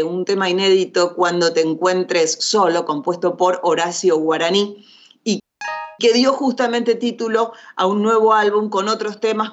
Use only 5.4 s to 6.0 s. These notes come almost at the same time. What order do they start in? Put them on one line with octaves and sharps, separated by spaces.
G#5 A#5 D#5